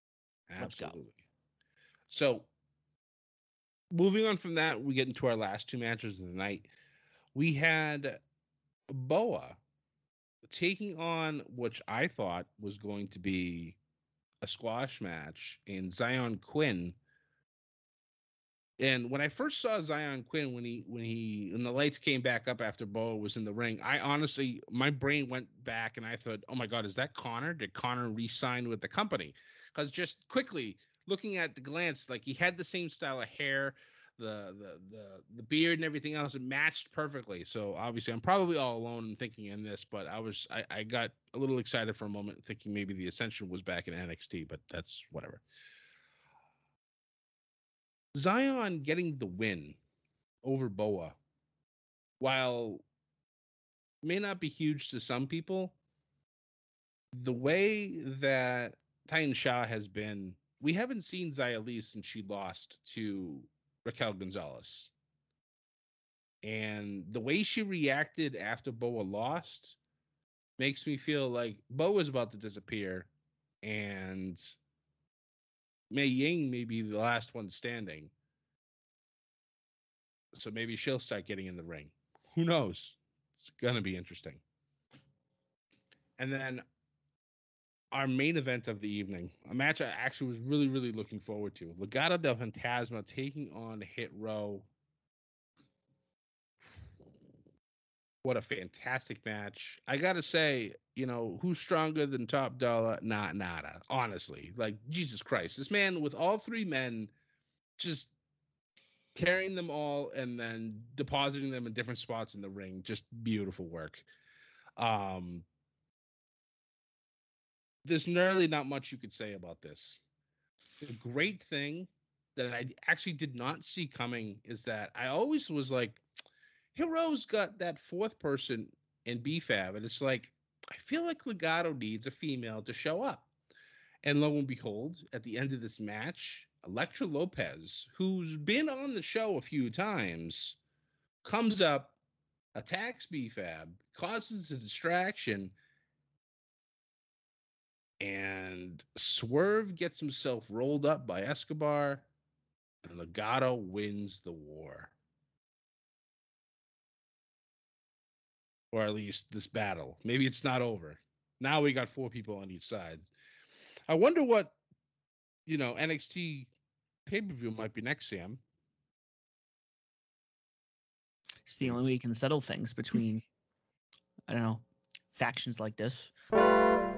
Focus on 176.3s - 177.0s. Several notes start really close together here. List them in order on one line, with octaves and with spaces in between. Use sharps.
A3 G3 F4 B4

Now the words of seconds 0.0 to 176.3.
Absolutely. So, moving on from that, we get into our last two matches of the night. We had Boa taking on which I thought was going to be a squash match and Zion Quinn. And when I first saw Zion Quinn when he when he when the lights came back up after Boa was in the ring, I honestly my brain went back and I thought, oh my god, is that Konnor? Did Konnor re-sign with the company? Because just quickly looking at the glance, like he had the same style of hair, the the the the beard and everything else it matched perfectly. So obviously i'm probably all alone in thinking in this but i was I, I got a little excited for a moment thinking maybe the ascension was back in nxt but that's whatever. Zion getting the win over boa while may not be huge to some people the way that Tian Sha has been we haven't seen Xia Li since she lost to Raquel Gonzalez. And the way she reacted after Boa lost makes me feel like Boa is about to disappear and Mei Ying may be the last one standing. So maybe she'll start getting in the ring. Who knows? It's going to be interesting. And then our main event of the evening, a match I actually was really, really looking forward to. Legado del Fantasma taking on Hit Row. What a fantastic match. I gotta say, you know, who's stronger than Top Dolla? Not nada. Honestly. Like, Jesus Christ. This man with all three men just carrying them all and then depositing them in different spots in the ring. Just beautiful work. Um, there's nearly not much you could say about this. The great thing that I actually did not see coming is that I always was like, Hit Row's got that fourth person in B-Fab, and it's like, I feel like Legado needs a female to show up. And lo and behold, at the end of this match, Electra Lopez, who's been on the show a few times, comes up, attacks B-Fab, causes a distraction, and Swerve gets himself rolled up by Escobar, and Legado wins the war. Or at least this battle. Maybe it's not over. Now we got four people on each side. I wonder what, you know, NXT pay per view might be next, Sam. It's the only way you can settle things between, I don't know, factions like this.